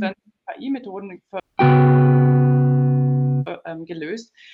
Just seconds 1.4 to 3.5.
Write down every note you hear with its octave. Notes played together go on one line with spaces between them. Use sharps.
C#3 B3 F#4 G5